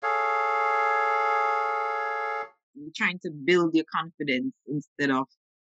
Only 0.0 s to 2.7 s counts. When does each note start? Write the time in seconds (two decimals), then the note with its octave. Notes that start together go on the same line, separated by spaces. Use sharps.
0.03 G#4 A4 C#5 F5